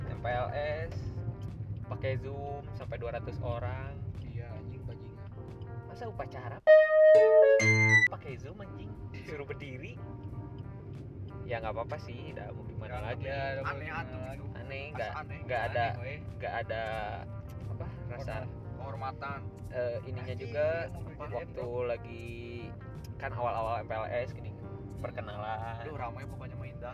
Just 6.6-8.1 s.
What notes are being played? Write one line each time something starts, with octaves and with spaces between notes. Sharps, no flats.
D#5
A4
C#5
A2 E4 C7
B6